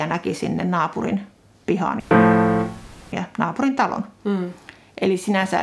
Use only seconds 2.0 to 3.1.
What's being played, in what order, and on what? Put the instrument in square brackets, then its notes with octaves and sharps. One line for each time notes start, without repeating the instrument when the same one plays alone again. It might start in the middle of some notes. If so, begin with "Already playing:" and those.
[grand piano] A2 F3 A3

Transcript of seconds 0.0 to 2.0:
ja näki sinne naapurin pihaan